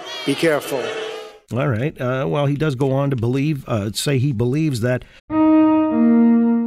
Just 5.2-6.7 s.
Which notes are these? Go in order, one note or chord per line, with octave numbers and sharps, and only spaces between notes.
D#4
A#3